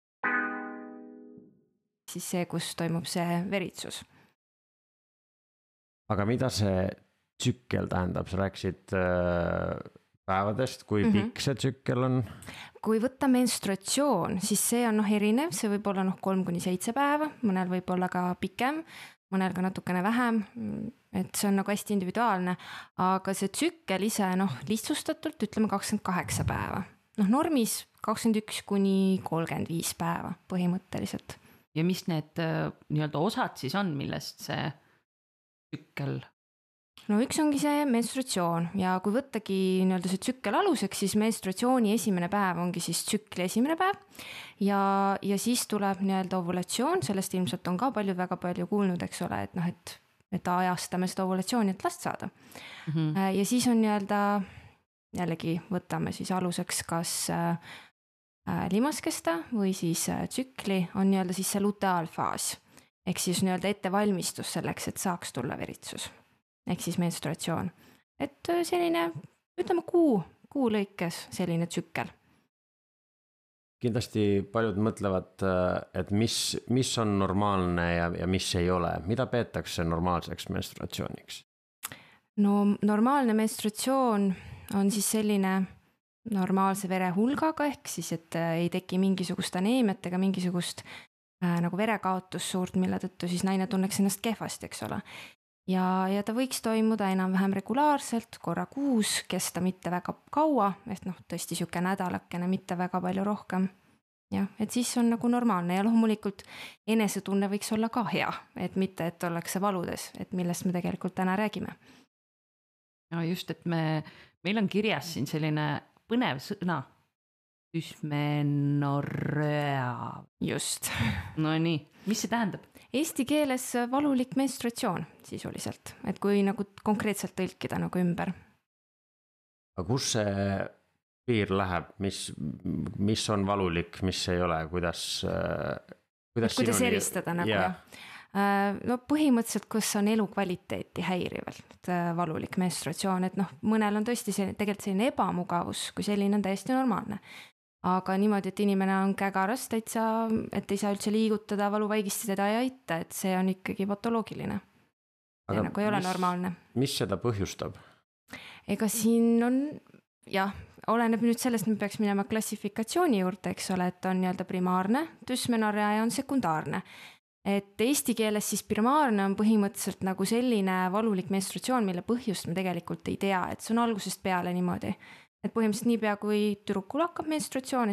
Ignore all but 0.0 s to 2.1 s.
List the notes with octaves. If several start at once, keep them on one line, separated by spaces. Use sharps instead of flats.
G#3 B3 D#4 F#4 G4 B4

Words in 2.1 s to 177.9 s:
siis see, kus toimub see veritsus. aga mida see tsükkel tähendab, sa rääkisid äh päevadest, kui mm -hmm. pikk see tsükkel on? kui võtta menstratsioon, siis see on noh erinev, see võib olla noh, kolm kuni seitse päeva, mõnel võib olla ka pikem, mõnel ka natukene vähem. et see on nagu hästi individuaalne, aga see tsükkel ise noh, lihtsustatult ütleme kakskümmend kaheksa päeva. noh, normis kakskümmend üks kuni kolmkümmend viis päeva põhimõtteliselt. ja mis need äh, nii-öelda osad siis on, millest see tsükkel no üks ongi see menstratsioon ja kui võttagi nii-öelda see tsükkel aluseks, siis menstratsiooni esimene päev ongi siis tsükli esimene päev. ja, ja siis tuleb nii-öelda ovulatsioon, sellest ilmselt on ka palju, väga palju kuulnud, eks ole, et noh, et, et ajastame seda ovulatsiooni, et last saada mm. -hmm. ja siis on nii-öelda jällegi võtame siis aluseks, kas äh, äh limaskesta või siis äh, tsükli on nii-öelda siis see luteaalfaas ehk siis nii-öelda ettevalmistus selleks, et saaks tulla veritsus ehk siis menstruatsioon. et äh, selline, ütleme kuu, kuu lõikes selline tsükkel. kindlasti paljud mõtlevad, äh, et mis, mis on normaalne ja, ja mis ei ole, mida peetakse normaalseks menstruatsiooniks? no normaalne menstratsioon on siis selline normaalse verehulgaga, ehk siis, et äh, ei teki mingisugust aneemiat ega mingisugust äh, nagu verekaotust suurt, mille tõttu siis naine tunneks ennast kehvasti, eks ole ja, ja ta võiks toimuda enam-vähem regulaarselt, korra kuus, kesta mitte väga kaua, et noh, tõesti sihuke nädalakene, mitte väga palju rohkem. jah, et siis on nagu normaalne ja loomulikult enesetunne võiks olla ka hea, et mitte, et ollakse valudes, et millest me tegelikult täna räägime. no just, et me, meil on kirjas siin selline põnev sõna Dysmenorrea. just. Nonii, mis see tähendab? Eesti keeles valulik menstratsioon sisuliselt, et kui nagu konkreetselt tõlkida nagu ümber. aga kus see piir läheb, mis, mis on valulik, mis ei ole, kuidas, kuidas. kuidas eristada nagu yeah. jah? Äh, no põhimõtteliselt, kus on elukvaliteeti häirivalt äh, valulik menstratsioon, et noh, mõnel on tõesti see tegelikult selline ebamugavus, kui selline on täiesti normaalne aga niimoodi, et inimene on kägaras täitsa, et ei saa üldse liigutada, valuvaigist teda ei aita, et see on ikkagi patoloogiline. see nagu ei ole mis, normaalne. mis seda põhjustab? ega siin on jah, oleneb nüüd sellest, me peaks minema klassifikatsiooni juurde, eks ole, et on nii-öelda primaarne düsmenorrea ja on sekundaarne. et eesti keeles siis primaarne on põhimõtteliselt nagu selline valulik menstratsioon, mille põhjust me tegelikult ei tea, et see on algusest peale niimoodi et põhimõtteliselt niipea, kui tüdrukul hakkab menstratsioon,